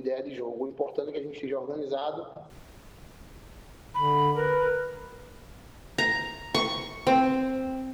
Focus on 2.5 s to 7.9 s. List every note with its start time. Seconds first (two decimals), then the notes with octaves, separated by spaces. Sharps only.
3.94 D3 B5
4.35 A#4 B4
5.98 A#5
6.54 C#6
7.07 C4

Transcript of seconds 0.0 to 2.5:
ideia de jogo. O importante é que a gente esteja organizado,